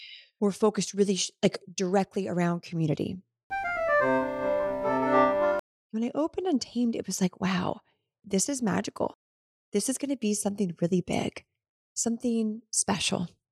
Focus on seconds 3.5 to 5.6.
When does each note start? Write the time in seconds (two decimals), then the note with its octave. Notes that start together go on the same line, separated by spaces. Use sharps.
3.51 G5
3.64 F5
3.76 E5
3.88 D5
4.00 C3 C5
4.21 D4
4.42 G3
4.63 C3
4.84 C3 A4
5.01 D4 A4
5.12 G4
5.27 G3
5.40 F4